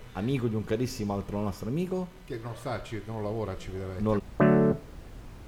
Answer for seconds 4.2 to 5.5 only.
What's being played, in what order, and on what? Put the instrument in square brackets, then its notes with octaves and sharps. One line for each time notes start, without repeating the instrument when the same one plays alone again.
[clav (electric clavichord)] D3 F#3 A3